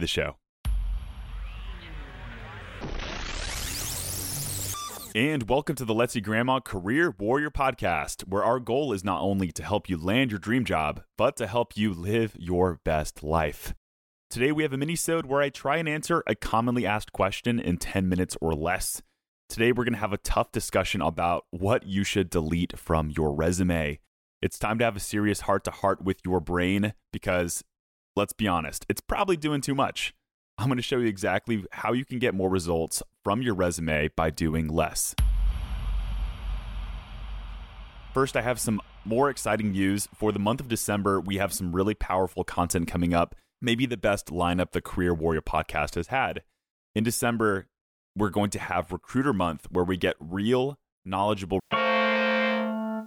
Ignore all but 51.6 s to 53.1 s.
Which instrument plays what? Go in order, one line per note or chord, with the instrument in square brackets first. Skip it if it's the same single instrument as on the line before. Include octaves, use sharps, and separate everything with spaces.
[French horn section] F#2 A#3 C5 [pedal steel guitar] A3 F5 C#6